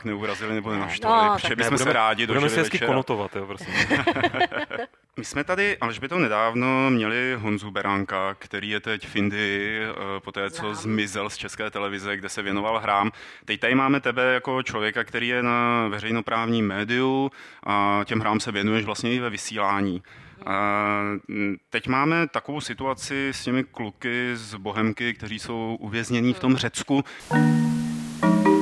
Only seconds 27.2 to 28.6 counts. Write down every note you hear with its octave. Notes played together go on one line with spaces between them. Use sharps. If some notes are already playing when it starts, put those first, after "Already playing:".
D#3 A#3 D4
F3 G#3 D4 D#4
D#4 G4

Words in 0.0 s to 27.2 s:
neurazili nebo nenaštvali, no, protože bychom se rádi Budeme si hezky konotovat, jo, prosím. My jsme tady, alež by to nedávno, měli Honzu Beránka, který je teď v Indii, eh, po té, co zmizel z české televize, kde se věnoval hrám. Teď tady máme tebe jako člověka, který je na veřejnoprávním médiu a těm hrám se věnuješ vlastně i ve vysílání. Teď máme takovou situaci s těmi kluky z Bohemky, kteří jsou uvěznění v tom Řecku.